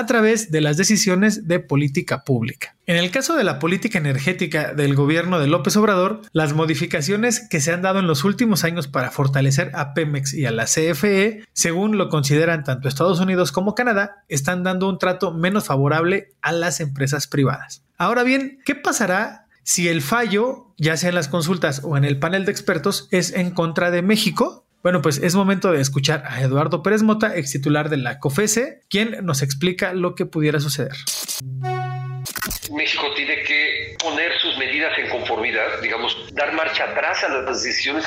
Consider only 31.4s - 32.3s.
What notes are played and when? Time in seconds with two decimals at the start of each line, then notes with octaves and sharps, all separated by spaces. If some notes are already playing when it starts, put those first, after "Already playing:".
Already playing: C3
31.64 F#4